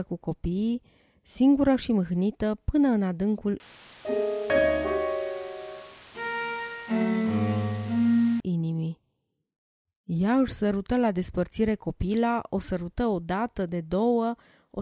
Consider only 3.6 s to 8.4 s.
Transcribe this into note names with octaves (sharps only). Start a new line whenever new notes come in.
A3 G#4 D#5
D2 D#4 C#5 D#5 G#6
F#4 G4 C#6
A#4
F#3 A3
G#2
A#3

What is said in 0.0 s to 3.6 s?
cu copiii, singură și mâhnită până în adâncul